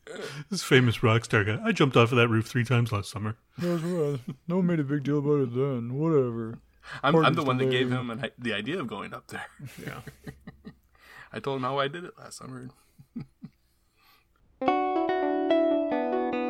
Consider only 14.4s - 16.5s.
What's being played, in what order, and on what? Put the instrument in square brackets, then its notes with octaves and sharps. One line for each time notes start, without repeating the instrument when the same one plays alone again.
[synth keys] C4
[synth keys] D4 [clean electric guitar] F#4
[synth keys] E4
[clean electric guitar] F#4
[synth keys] D4
[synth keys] E4 [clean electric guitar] E5
[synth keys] D4
[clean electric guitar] B3 [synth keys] D4
[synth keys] F#4
[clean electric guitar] B3